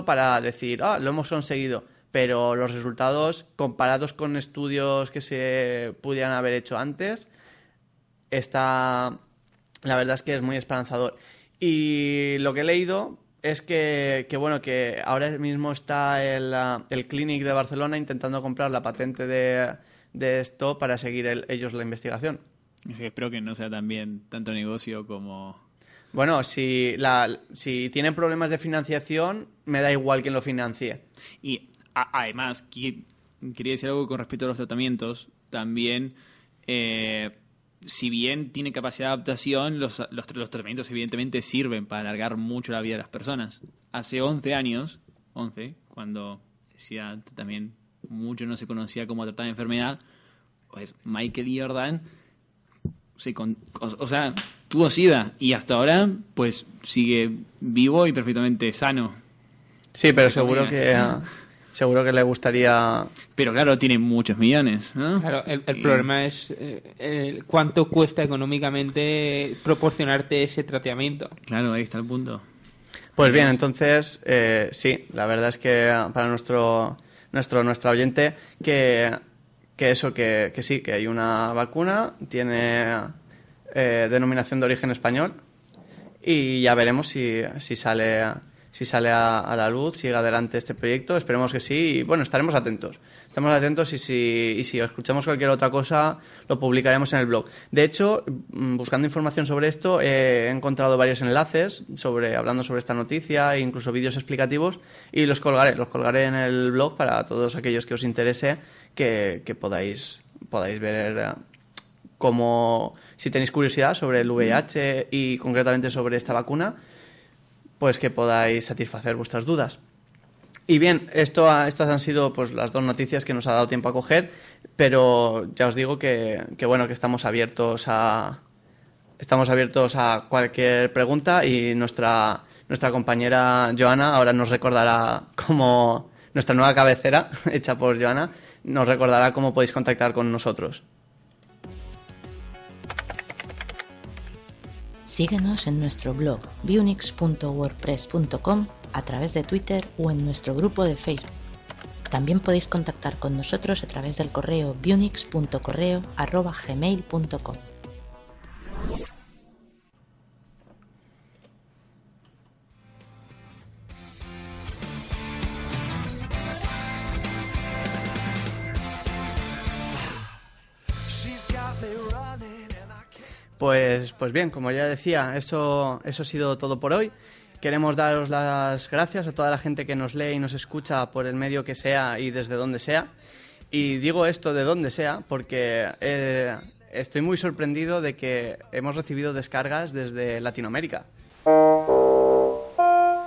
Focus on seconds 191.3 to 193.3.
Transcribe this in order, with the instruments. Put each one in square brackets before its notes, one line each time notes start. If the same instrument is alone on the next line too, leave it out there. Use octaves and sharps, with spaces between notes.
[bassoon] D#3
C2
F4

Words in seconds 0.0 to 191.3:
para decir, ah, lo hemos conseguido, pero los resultados comparados con estudios que se pudieran haber hecho antes, está la verdad es que es muy esperanzador. Y lo que he leído es que, bueno, que ahora mismo está el, el Clinic de Barcelona intentando comprar la patente de, de esto para seguir el- ellos la investigación. Espero que no sea también tanto negocio como... Bueno, si, la, si tienen problemas de financiación, me da igual quién lo financie. Y a- además, quería decir algo con respecto a los tratamientos. También, eh, si bien tiene capacidad de adaptación, los, los, los tratamientos evidentemente sirven para alargar mucho la vida de las personas. Hace 11 años, 11, cuando decía también mucho no se conocía cómo tratar la enfermedad, pues Michael Jordan se con- o, o sea, tuvo SIDA y hasta ahora pues sigue vivo y perfectamente sano. Sí, pero seguro que, seguro que le gustaría... Pero claro, tiene muchos millones, ¿no? Claro, el, el Y- problema es eh, el cuánto cuesta económicamente proporcionarte ese tratamiento. Claro, ahí está el punto. Pues bien, entonces, eh, sí, la verdad es que para nuestro, nuestro nuestra oyente, que, que eso, que, que sí, que hay una vacuna, tiene eh, denominación de origen español y ya veremos si, si sale, si sale a, la luz, sigue adelante este proyecto, esperemos que sí y bueno, estaremos atentos. Estaremos atentos y si, y si escuchamos cualquier otra cosa, lo publicaremos en el blog. De hecho, mm, buscando información sobre esto, he encontrado varios enlaces sobre, hablando sobre esta noticia e incluso vídeos explicativos y los colgaré, los colgaré en el blog para todos aquellos que os interese que, que podáis, podáis ver eh, como si tenéis curiosidad sobre el VIH y concretamente sobre esta vacuna, pues que podáis satisfacer vuestras dudas. Y bien, esto, estas han sido pues las dos noticias que nos ha dado tiempo a coger, pero ya os digo que, que bueno que estamos abiertos a estamos abiertos a cualquier pregunta y nuestra nuestra compañera Joana ahora nos recordará cómo nuestra nueva cabecera hecha por Joana nos recordará cómo podéis contactar con nosotros. Síguenos en nuestro blog biunix.wordpress.com a través de Twitter o en nuestro grupo de Facebook. También podéis contactar con nosotros a través del correo biunix.correo@gmail.com. Pues, pues bien, como ya decía, eso, eso ha sido todo por hoy. Queremos daros las gracias a toda la gente que nos lee y nos escucha por el medio que sea y desde donde sea. Y digo esto de donde sea porque eh, estoy muy sorprendido de que hemos recibido descargas desde Latinoamérica.